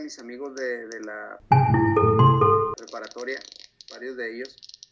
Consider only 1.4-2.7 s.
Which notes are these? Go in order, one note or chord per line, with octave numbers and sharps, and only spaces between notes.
G#2 C3 G#5
C3
F#2 A2
E4
G#2
A4
F#2 A2
A2
G#2 C3 C6
G#2 A4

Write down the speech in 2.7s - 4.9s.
preparatoria, varios de ellos.